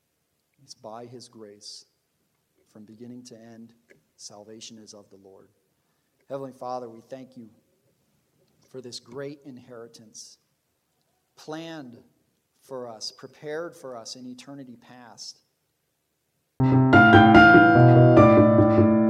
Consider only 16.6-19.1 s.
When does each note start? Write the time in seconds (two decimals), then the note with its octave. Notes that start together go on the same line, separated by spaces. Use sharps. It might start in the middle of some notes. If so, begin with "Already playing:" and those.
Already playing: C3
16.72 C3
16.93 A2 F5 F6
17.13 A2 G5 G6
17.34 E3 F5 F6
17.54 E3
17.75 B2
17.96 B2
18.17 A2 D5 D6
18.37 A2
18.58 A2
18.78 A2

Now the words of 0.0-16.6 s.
it's by His grace. From beginning to end, salvation is of the Lord. Heavenly Father, we thank you for this great inheritance planned for us, prepared for us in eternity past,